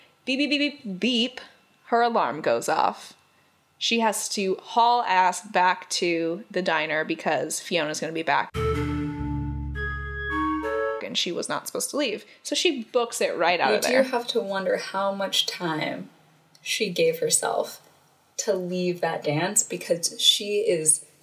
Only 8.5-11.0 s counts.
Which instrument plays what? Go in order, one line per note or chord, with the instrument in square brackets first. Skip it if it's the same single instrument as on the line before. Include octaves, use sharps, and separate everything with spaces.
[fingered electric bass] D#2 B2 D#3 [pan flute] A4
[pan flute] D4
[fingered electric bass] C#2 A2
[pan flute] G#4 [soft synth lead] G#6
[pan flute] D#4 [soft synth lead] C#6
[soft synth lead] A4 [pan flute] C#5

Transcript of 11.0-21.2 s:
and she was not supposed to leave. So she books it right out You of do there. have to wonder how much time she gave herself to leave that dance because she is.